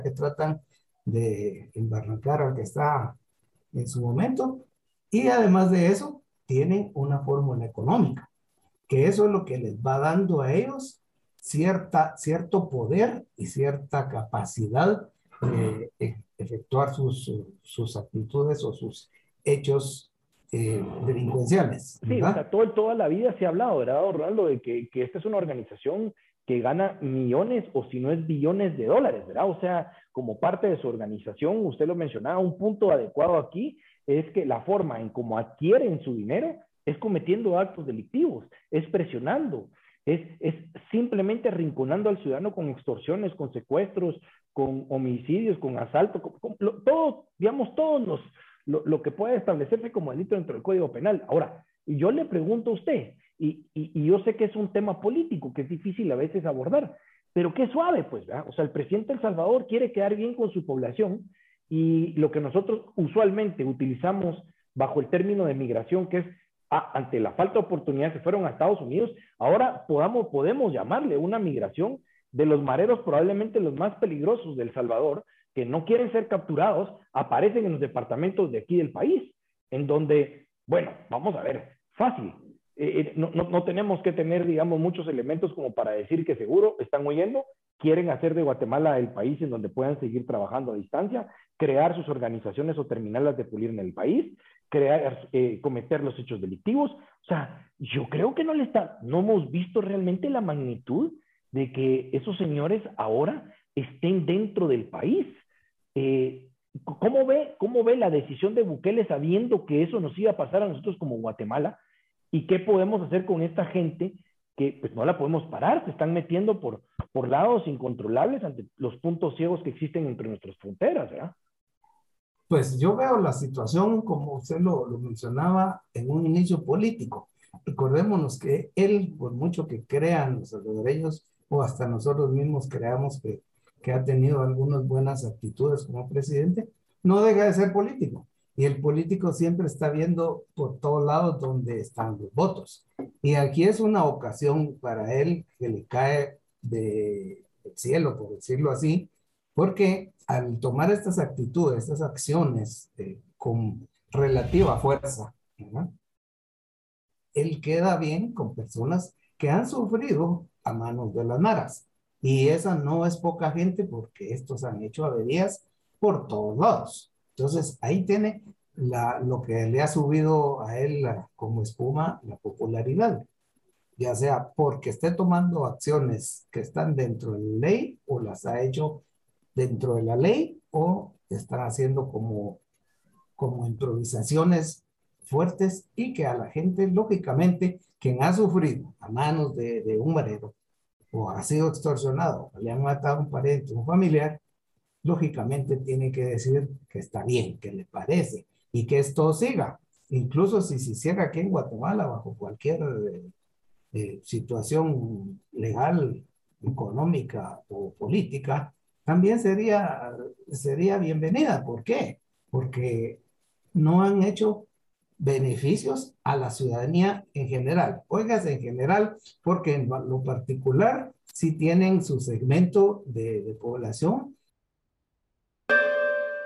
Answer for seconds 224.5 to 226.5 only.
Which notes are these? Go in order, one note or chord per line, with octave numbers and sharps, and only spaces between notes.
C5 D5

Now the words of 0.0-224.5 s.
Que tratan de embarrancar al que está en su momento. Y además de eso, tienen una fórmula económica que eso es lo que les va dando a ellos cierta, cierto poder y cierta capacidad eh, e, efectuar sus, sus actitudes o sus hechos eh, delincuenciales. Sí, o sea, todo, toda la vida se ha hablado, ¿verdad, Orlando? De que, que esta es una organización que gana millones o si no es billones de dólares, ¿verdad? O sea, como parte de su organización, usted lo mencionaba, un punto adecuado aquí es que la forma en cómo adquieren su dinero es cometiendo actos delictivos, es presionando, es, es simplemente arrinconando al ciudadano con extorsiones, con secuestros, con homicidios, con asalto, con, todo, digamos, todos los, lo, que puede establecerse como delito dentro del Código Penal. Ahora, yo le pregunto a usted, y, yo sé que es un tema político que es difícil a veces abordar, pero qué suave, pues, ¿verdad? O sea, el presidente de El Salvador quiere quedar bien con su población y lo que nosotros usualmente utilizamos bajo el término de migración, que es ante la falta de oportunidad, se fueron a Estados Unidos, ahora podemos llamarle una migración de los mareros probablemente los más peligrosos del Salvador, que no quieren ser capturados, aparecen en los departamentos de aquí del país, en donde, bueno, vamos a ver, fácil. Eh, eh no, no, no, tenemos que tener, digamos, muchos elementos como para decir que seguro están huyendo, quieren hacer de Guatemala el país en donde puedan seguir trabajando a distancia, crear sus organizaciones o terminarlas de pulir en el país, crear, eh, cometer los hechos delictivos. O sea, yo creo que no le está, no hemos visto realmente la magnitud de que esos señores ahora estén dentro del país. Eh, ¿cómo, ve, ¿Cómo ve la decisión de Bukele sabiendo que eso nos iba a pasar a nosotros como Guatemala? ¿Y qué podemos hacer con esta gente que pues no la podemos parar? Se están metiendo por, por lados incontrolables ante los puntos ciegos que existen entre nuestras fronteras, ¿verdad? Pues yo veo la situación, como usted lo, mencionaba, en un inicio político. Recordémonos que él, por mucho que crean los salvadoreños, o hasta nosotros mismos creamos que, que ha tenido algunas buenas actitudes como presidente, no deja de ser político. Y el político siempre está viendo por todos lados dónde están los votos. Y aquí es una ocasión para él que le cae de cielo, por decirlo así, porque al tomar estas actitudes, estas acciones eh, con relativa fuerza, él queda bien con personas que han sufrido a manos de las maras. Y esa no es poca gente porque estos han hecho averías por todos lados. Entonces, ahí tiene la, lo que le ha subido a él como espuma la popularidad, ya sea porque esté tomando acciones que están dentro de la ley o las ha hecho dentro de la ley o están haciendo como, como improvisaciones fuertes y que a la gente, lógicamente, quien ha sufrido a manos de, de un marero o ha sido extorsionado, o le han matado a un pariente, un familiar, lógicamente tiene que decir que está bien, que le parece y que esto siga. Incluso si se hiciera aquí en Guatemala bajo cualquier eh, eh, situación legal, económica o política, también sería, sería bienvenida. ¿Por qué? Porque no han hecho beneficios a la ciudadanía en general. Oigas, en general, porque en lo particular sí tienen su segmento de, de población,